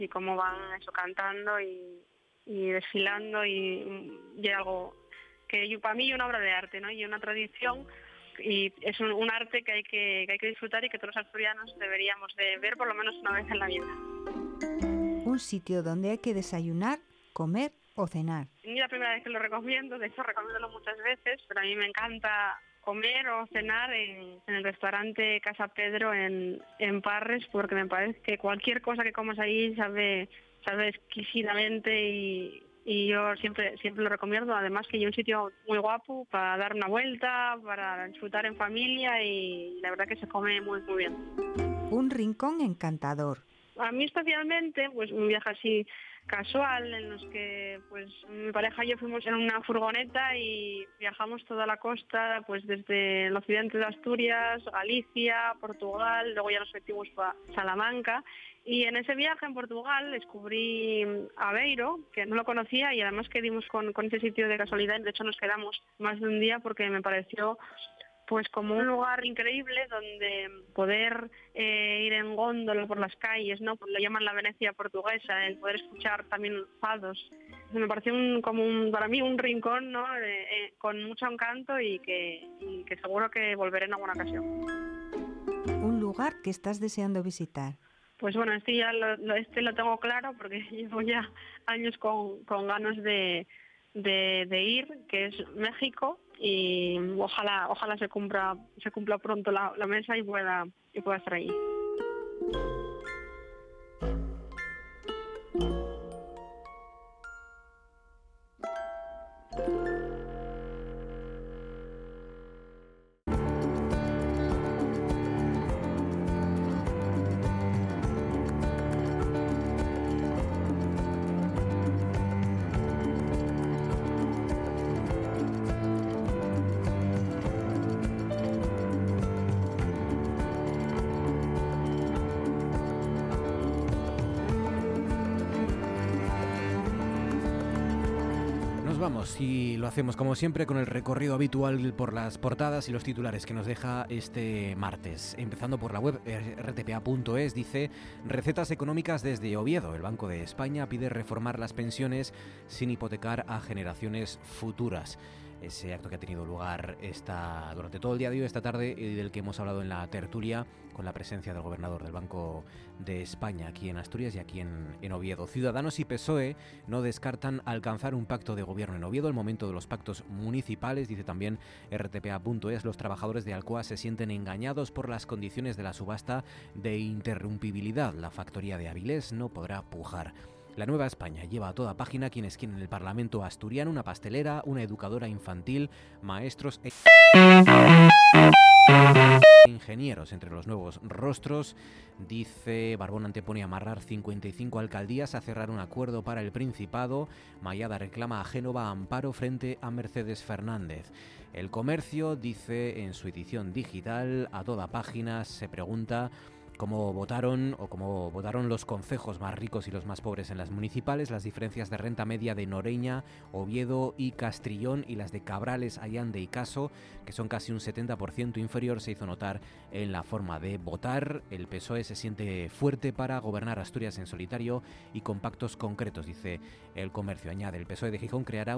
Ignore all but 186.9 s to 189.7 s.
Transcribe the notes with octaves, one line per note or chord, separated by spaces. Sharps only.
E5
F#3
B1
E3
G#5
D#2
G5
C#3
C3
D#5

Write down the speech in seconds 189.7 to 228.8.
ingenieros entre los nuevos rostros. Dice Barbón antepone amarrar 55 alcaldías a cerrar un acuerdo para el Principado. Mayada reclama a Génova amparo frente a Mercedes Fernández. El comercio dice en su edición digital a toda página se pregunta cómo votaron o cómo votaron los concejos más ricos y los más pobres en las municipales, las diferencias de renta media de Noreña, Oviedo y Castrillón y las de Cabrales, Allande y Caso, que son casi un 70% inferior, se hizo notar en la forma de votar. El PSOE se siente fuerte para gobernar Asturias en solitario y con pactos concretos, dice el comercio. Añade, el PSOE de Gijón creará